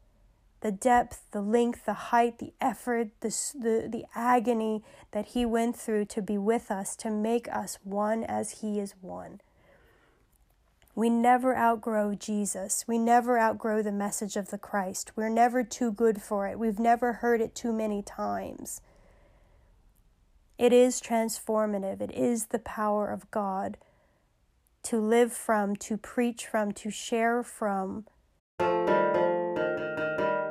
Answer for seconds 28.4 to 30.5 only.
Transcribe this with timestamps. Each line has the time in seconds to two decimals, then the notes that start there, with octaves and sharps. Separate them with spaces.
28.60 F3 A3
28.87 D#3 G3
29.14 F3
29.56 D#3
29.77 D#3
29.97 D#3
30.18 D#3 G3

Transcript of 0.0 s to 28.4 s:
The depth, the length, the height, the effort, the, the, the agony that He went through to be with us, to make us one as He is one. We never outgrow Jesus. We never outgrow the message of the Christ. We're never too good for it. We've never heard it too many times. It is transformative. It is the power of God to live from, to preach from, to share from